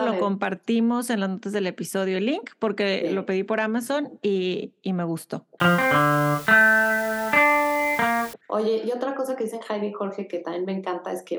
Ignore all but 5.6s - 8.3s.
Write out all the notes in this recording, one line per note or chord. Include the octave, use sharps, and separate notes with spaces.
F3
C4
D3
A3
D4
A#3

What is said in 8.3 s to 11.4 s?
Oye, y otra cosa que dicen Heidi y Jorge que también me encanta es que,